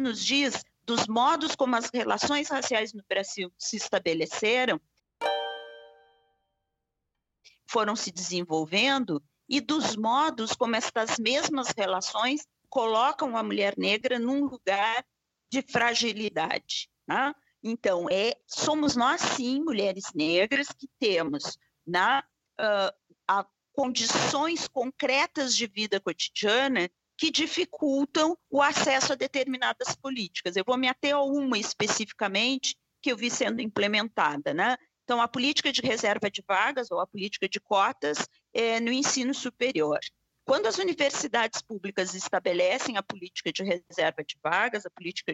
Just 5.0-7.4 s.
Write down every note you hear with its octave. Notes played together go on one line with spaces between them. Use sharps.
A#4 D5 G5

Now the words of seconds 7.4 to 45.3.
foram se desenvolvendo, e dos modos como estas mesmas relações colocam a mulher negra num lugar de fragilidade. Né? Então, é, somos nós, sim, mulheres negras, que temos na uh, a, condições concretas de vida cotidiana que dificultam o acesso a determinadas políticas. Eu vou me ater a uma especificamente que eu vi sendo implementada, né? Então, a política de reserva de vagas ou a política de cotas é, no ensino superior. Quando as universidades públicas estabelecem a política de reserva de vagas, a política